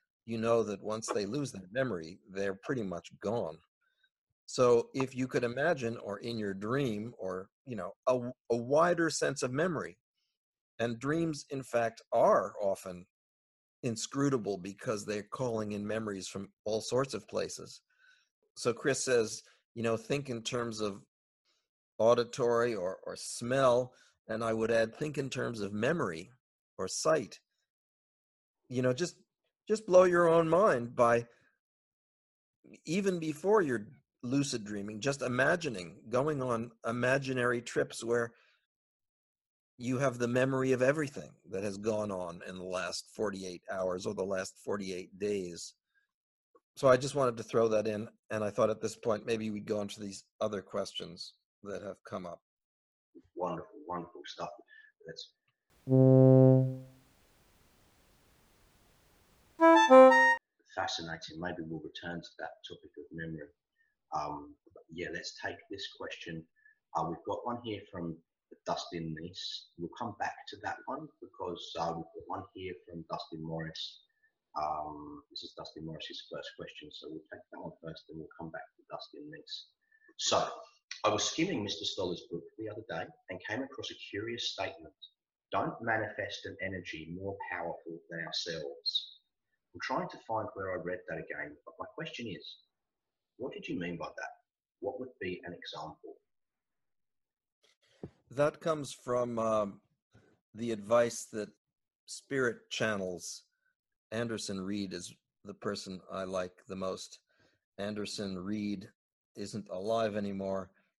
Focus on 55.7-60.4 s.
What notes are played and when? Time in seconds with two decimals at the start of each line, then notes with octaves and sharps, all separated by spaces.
55.89 C3
59.61 E4
59.75 A5
59.90 C4
60.11 A#5